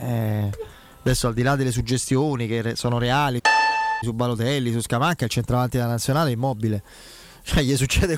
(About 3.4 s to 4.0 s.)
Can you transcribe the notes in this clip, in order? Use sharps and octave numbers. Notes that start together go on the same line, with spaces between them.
A5